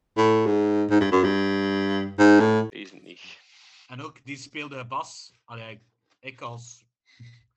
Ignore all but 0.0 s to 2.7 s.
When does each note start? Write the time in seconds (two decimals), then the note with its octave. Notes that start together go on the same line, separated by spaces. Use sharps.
0.17 A2
0.46 G#2
0.90 G#2
1.00 G2
1.11 F#2
1.24 G2
2.19 G#2
2.40 A2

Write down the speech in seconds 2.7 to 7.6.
Deze niet. En ook, die speelde bas. Allee, ik als...